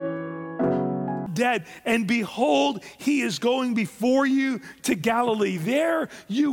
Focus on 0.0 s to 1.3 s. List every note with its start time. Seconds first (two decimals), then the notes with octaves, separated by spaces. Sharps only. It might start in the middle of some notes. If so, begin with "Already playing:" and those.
Already playing: E3 C#4 C#5
0.59 C#3 F#3 B3 E5
1.08 G#5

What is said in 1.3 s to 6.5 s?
dead. And behold, he is going before you to Galilee. There you